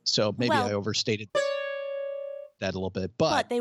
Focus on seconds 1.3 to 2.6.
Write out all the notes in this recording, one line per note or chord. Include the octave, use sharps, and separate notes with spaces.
C#5 D5